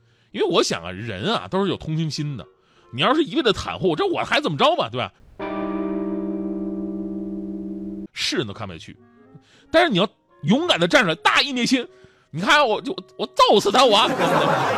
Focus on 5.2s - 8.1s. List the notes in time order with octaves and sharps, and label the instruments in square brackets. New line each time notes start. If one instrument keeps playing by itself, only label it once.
[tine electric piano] G3 D#4 E4 D6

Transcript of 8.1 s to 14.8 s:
世人都看不下去，但是你要勇敢的站出来，大义灭亲。你看，我就我揍死他！我，